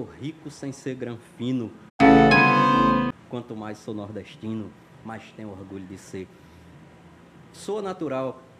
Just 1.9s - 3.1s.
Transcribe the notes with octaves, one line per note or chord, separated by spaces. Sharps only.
A1 C#3 A4 F#5
G1 B3 C5 G#5
A1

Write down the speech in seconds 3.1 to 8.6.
quanto mais sou nordestino, mais tenho orgulho de ser. Soa natural,